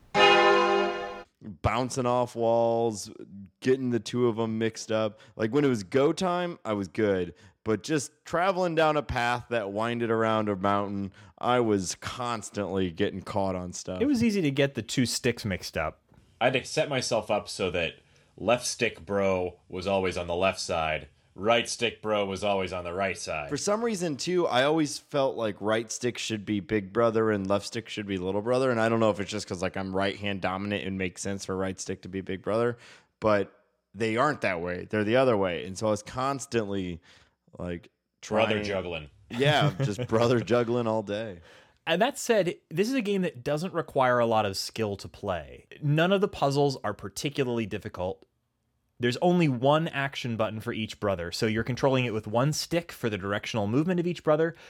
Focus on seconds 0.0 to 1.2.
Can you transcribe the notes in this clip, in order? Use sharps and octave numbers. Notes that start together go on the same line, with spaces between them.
G3 B3 F4